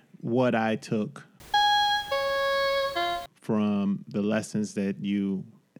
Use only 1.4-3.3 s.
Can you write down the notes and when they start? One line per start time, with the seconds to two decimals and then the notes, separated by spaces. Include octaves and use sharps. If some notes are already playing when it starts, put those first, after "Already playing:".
1.54 G#5
2.12 C#5
2.96 F4